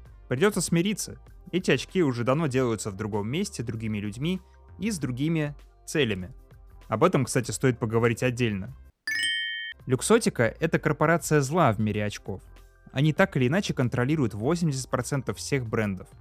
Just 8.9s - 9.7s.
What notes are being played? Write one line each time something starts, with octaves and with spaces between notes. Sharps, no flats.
A6 A#6 C#7 F#7 G7